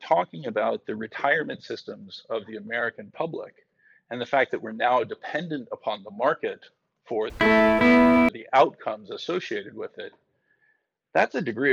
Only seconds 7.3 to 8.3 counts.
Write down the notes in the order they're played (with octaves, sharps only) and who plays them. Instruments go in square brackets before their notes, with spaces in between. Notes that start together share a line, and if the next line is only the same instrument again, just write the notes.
[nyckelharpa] A3 [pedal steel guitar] E4
[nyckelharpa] B3 [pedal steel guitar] E4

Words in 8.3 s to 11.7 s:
the outcomes associated with it, that's a degree